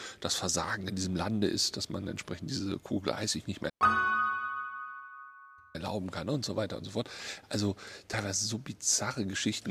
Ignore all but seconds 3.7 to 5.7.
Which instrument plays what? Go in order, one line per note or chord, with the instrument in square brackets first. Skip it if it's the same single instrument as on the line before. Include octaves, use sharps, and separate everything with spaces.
[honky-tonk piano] C#6 D#6 F#6